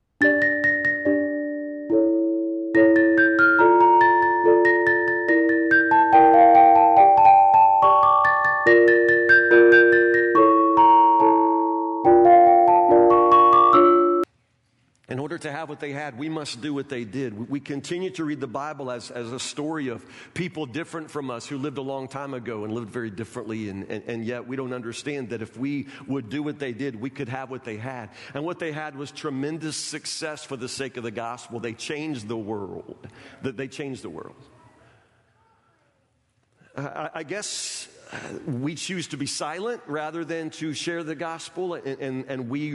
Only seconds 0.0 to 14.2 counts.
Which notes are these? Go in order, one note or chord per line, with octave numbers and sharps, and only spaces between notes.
D4 G4 D5 A6
A#6
A#6
A#6
D4 G4 D5
E4 A4 C#5
E4 A4 C#5 A#6
A6
G6
F6
F4 A4 D5 A#5
A#5
A6
A6
F4 A4 D5
A#6
A6
A6
E4 A#4 D5 A#6
A6
G6
A5
E4 A#4 D5 G5
F5
G5
A5
G4 D5 G5
A5
G5
A5
G4 D5 C#6
D6
A6
A6
F4 A#4 D5 A#6
A6
A6
G6
F4 A#4 D5 G6
G6
A6
A#6
E4 A4 C#5 C#6
A#5
E4 A4 C#5 A5
D4 F4 A#4 D5 G5
F5
G5
A5
D4 F4 A#4 D5
C#6
C#6
D6
D4 F4 C#5 E6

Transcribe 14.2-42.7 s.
In order to have what they had, we must do what they did. We continue to read the Bible as, as a story of people different from us who lived a long time ago and lived very differently, and, and, and, yet we don't understand that if we would do what they did, we could have what they had. And what they had was tremendous success for the sake of the gospel. They changed the world. They changed the world. I, I guess we choose to be silent rather than to share the gospel, and, and, and we